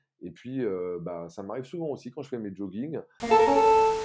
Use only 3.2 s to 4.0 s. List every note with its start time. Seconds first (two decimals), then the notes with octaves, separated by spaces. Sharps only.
3.23 A#3
3.31 A4
3.39 A#4
3.47 C#4
3.55 A4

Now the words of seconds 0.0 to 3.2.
Et puis, euh, ben, ça m'arrive souvent aussi quand je fais mes joggings,